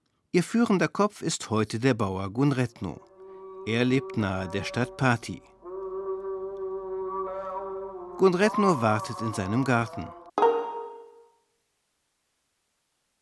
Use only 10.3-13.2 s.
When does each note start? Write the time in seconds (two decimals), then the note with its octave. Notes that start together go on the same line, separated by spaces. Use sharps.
10.38 G#4 A#4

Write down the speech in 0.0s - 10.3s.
Ihr führender Kopf ist heute der Bauer Gunretno. Er lebt nahe der Stadt Pati. Gunretno wartet in seinem Garten,